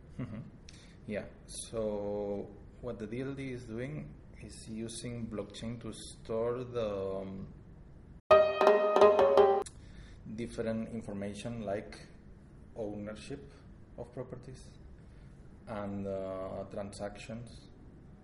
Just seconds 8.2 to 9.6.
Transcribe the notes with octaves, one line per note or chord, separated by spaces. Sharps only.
G3 D#5
G3
G#3
G3
G#3 D#5
G3 C#5
G#3 G4